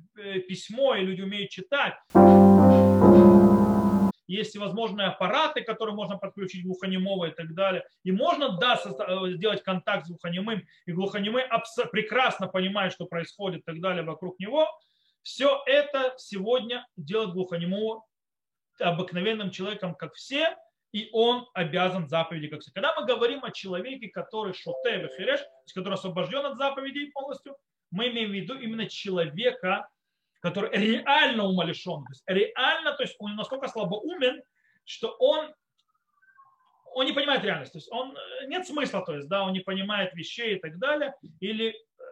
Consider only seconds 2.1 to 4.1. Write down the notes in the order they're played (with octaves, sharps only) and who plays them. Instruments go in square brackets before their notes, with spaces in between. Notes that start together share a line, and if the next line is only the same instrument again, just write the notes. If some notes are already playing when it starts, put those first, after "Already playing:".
[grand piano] G2 G3 C4 F4
G2 G3 C4
C2 A#2 F3 G#3 C#4